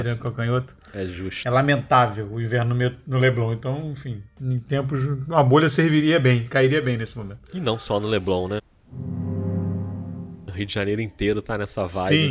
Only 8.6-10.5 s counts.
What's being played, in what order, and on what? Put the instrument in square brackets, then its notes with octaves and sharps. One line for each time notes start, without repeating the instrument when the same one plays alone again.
[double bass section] E2 G2 C3 F3 G3 G#3